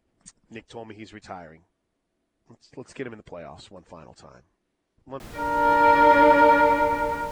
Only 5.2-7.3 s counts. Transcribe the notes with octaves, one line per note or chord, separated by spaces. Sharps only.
D4 A#4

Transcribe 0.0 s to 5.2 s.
Nick told me he's retiring. Let's let's get him in the playoffs one final time. One